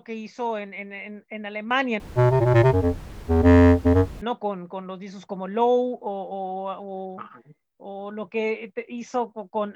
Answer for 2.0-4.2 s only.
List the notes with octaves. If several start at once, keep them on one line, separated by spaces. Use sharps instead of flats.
B2
C3
A#2
B2
A#2
C3
F#2
F2
E2
F2
F2
F#2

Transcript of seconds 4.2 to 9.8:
¿no? Con, con, los discos como Low o, o, o, o lo que hizo con